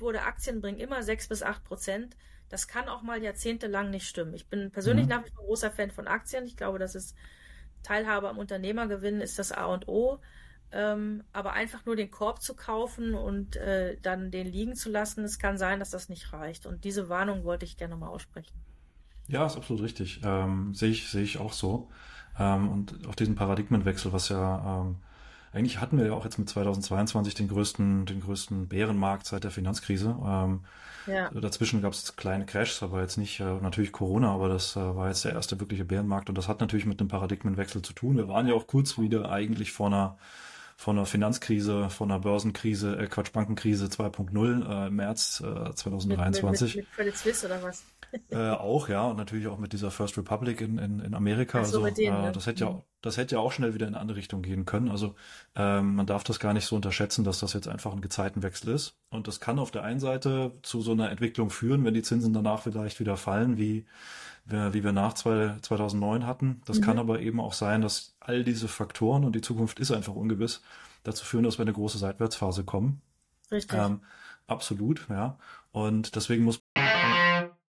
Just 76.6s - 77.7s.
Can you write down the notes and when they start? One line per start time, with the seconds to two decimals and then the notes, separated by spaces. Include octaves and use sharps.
76.77 C#3
76.86 A3
76.94 F3
77.03 A#2
77.12 F3